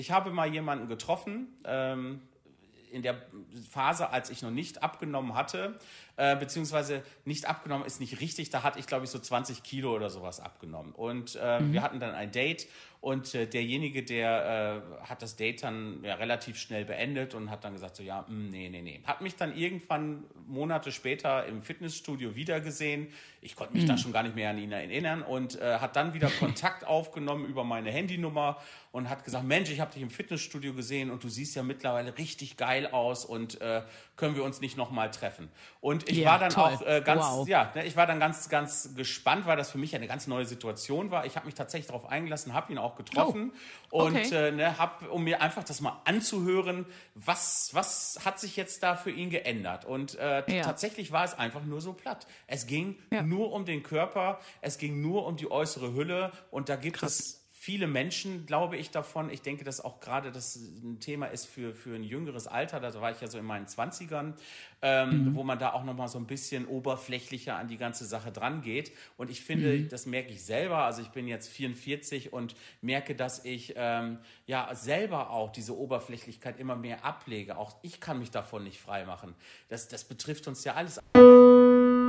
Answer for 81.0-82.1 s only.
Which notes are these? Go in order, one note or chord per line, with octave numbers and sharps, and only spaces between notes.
B3